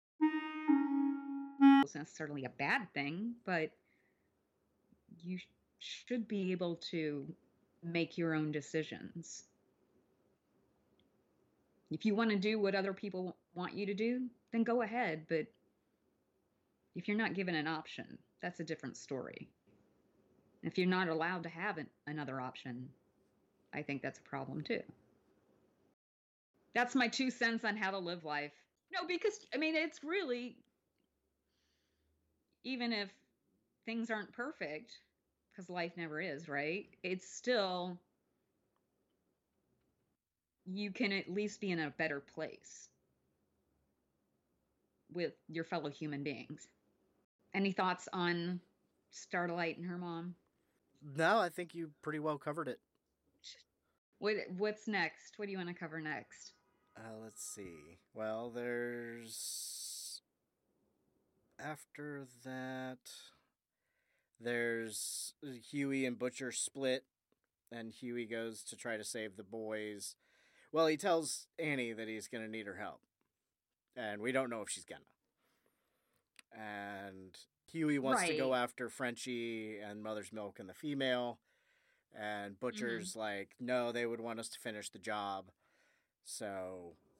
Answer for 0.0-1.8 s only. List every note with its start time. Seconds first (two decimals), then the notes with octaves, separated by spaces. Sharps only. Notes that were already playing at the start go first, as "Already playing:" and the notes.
0.22 D#4
0.69 C#4
1.61 C#4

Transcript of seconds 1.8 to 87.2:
is necessarily a bad thing, but you sh- should be able to make your own decisions. If you want to do what other people want you to do, then go ahead, but if you're not given an option, that's a different story. If you're not allowed to have an, another option, I think that's a problem too. That's my two cents on how to live life. No, because I mean, it's really, even if things aren't perfect, because life never is, right? It's still, you can at least be in a better place with your fellow human beings. Any thoughts on Starlight and her mom? No, I think you pretty well covered it. What what's next? What do you want to cover next? Uh, let's see. Well, there's after that. There's Hughie and Butcher split, and Hughie goes to try to save the boys. Well, he tells Annie that he's gonna need her help, and we don't know if she's gonna. And Hughie wants to go after Frenchie and Mother's Milk and the female, and Butcher's like, no, they would want us to finish the job. So,